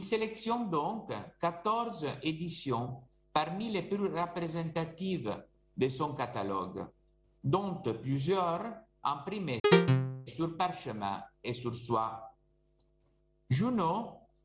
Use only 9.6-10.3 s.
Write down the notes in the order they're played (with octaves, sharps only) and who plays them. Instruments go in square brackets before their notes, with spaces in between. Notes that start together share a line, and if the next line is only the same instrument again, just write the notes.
[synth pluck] G#4
F3 G4 A#4
C3